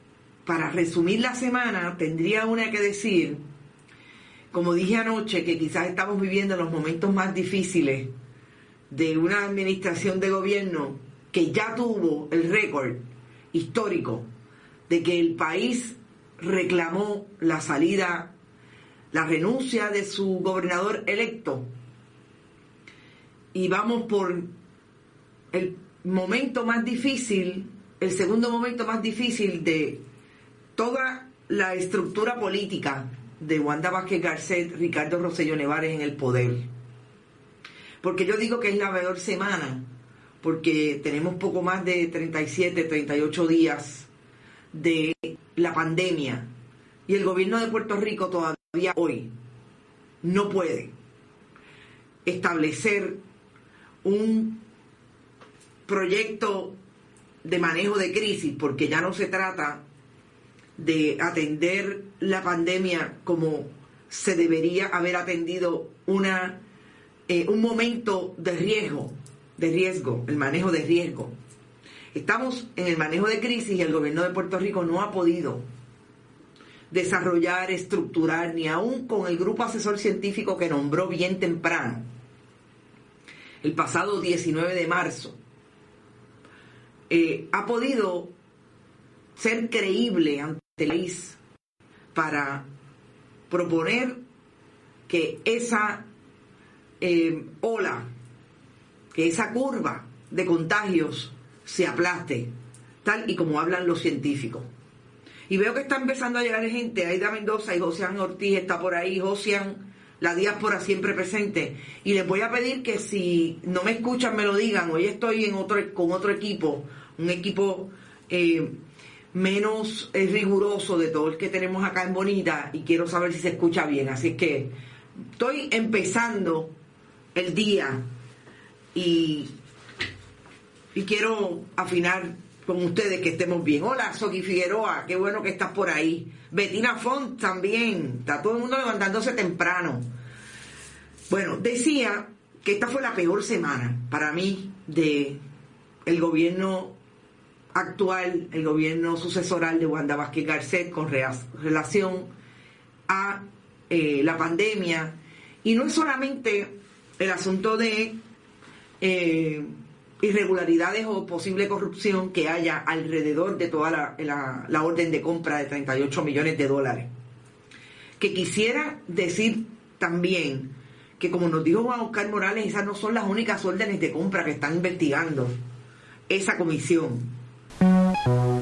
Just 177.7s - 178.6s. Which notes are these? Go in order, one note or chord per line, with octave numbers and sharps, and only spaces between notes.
F#3
G#5
B2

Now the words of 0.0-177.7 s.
para resumir la semana, tendría una que decir, como dije anoche, que quizás estamos viviendo los momentos más difíciles de una administración de gobierno que ya tuvo el récord histórico de que el país reclamó la salida, la renuncia de su gobernador electo. Y vamos por el momento más difícil, el segundo momento más difícil de toda la estructura política de Wanda Vázquez Garcet, Ricardo Rosselló Nevares en el poder. Porque yo digo que es la peor semana, porque tenemos poco más de 37, 38 días de la pandemia y el gobierno de Puerto Rico todavía hoy no puede establecer un proyecto de manejo de crisis, porque ya no se trata de atender la pandemia como se debería haber atendido una eh, un momento de riesgo, de riesgo, el manejo de riesgo. Estamos en el manejo de crisis y el gobierno de Puerto Rico no ha podido desarrollar, estructurar, ni aún con el grupo asesor científico que nombró bien temprano, el pasado 19 de marzo, eh, ha podido ser creíble ante el país para proponer que esa eh, ola, que esa curva de contagios se aplaste, tal y como hablan los científicos. Y veo que está empezando a llegar gente, Aida Mendoza y Josian Ortiz está por ahí, Josian, la diáspora siempre presente. Y les voy a pedir que si no me escuchan me lo digan, hoy estoy en otro, con otro equipo, un equipo eh, menos eh, riguroso de todo el que tenemos acá en Bonita y quiero saber si se escucha bien. Así que estoy empezando el día y, y quiero afinar con ustedes que estemos bien. Hola, Soki Figueroa, qué bueno que estás por ahí. Betina Font también, está todo el mundo levantándose temprano. Bueno, decía que esta fue la peor semana para mí de el gobierno actual, el gobierno sucesoral de Wanda Vázquez Garcet con relación a eh, la pandemia. Y no es solamente el asunto de eh, irregularidades o posible corrupción que haya alrededor de toda la, orden de compra de 38 millones de dólares. Que quisiera decir también que como nos dijo Juan Oscar Morales, esas no son las únicas órdenes de compra que están investigando esa comisión.